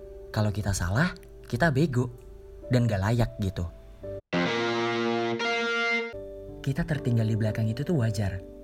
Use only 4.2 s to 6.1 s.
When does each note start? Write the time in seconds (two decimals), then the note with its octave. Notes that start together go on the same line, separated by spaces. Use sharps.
4.34 F2
4.46 A#2 A#3
5.41 A#4 F5